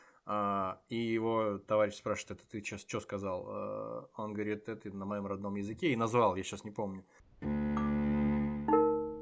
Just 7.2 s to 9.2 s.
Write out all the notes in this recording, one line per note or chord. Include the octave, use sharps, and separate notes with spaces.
D2
D6
D#4 A#4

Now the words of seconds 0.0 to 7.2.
э, и его товарищ спрашивает, это ты сейчас что сказал? Э, он говорит, это на моем родном языке, и назвал, я сейчас не помню.